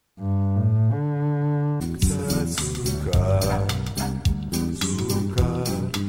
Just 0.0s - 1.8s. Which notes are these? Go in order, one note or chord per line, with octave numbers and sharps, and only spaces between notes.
G2
A2
D3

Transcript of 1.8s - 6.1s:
סוכר,